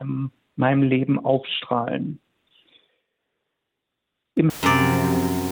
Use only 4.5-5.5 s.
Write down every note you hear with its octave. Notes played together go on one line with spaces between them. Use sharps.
F#2 C3 F3 D5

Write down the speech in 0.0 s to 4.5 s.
in meinem Leben aufstrahlen. Im